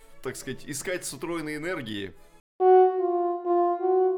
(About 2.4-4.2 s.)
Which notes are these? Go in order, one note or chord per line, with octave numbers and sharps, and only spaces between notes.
F#4
F4
F4
F#4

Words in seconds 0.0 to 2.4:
так сказать, искать с утроенной энергией